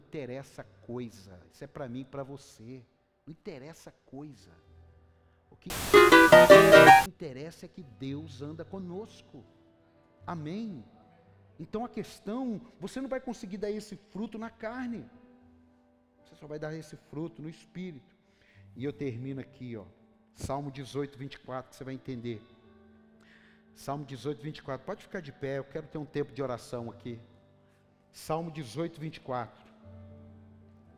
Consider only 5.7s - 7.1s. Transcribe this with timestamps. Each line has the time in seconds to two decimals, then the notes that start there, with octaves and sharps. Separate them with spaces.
5.94 F4 F#4 G#4
6.12 E4 G4 B4
6.32 F3 B3 D#5 A#5
6.50 E3 G#3 F4 G4 D5
6.72 C3 E3 F4 G4 A#4 D#5
6.87 G5 G#5 A#5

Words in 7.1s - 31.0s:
interessa é que Deus anda conosco. Amém. Então a questão, você não vai conseguir dar esse fruto na carne. Você só vai dar esse fruto no espírito. E eu termino aqui, ó. Salmo 18, 24, que você vai entender. Salmo 18, 24. Pode ficar de pé, eu quero ter um tempo de oração aqui. Salmo 18, 24.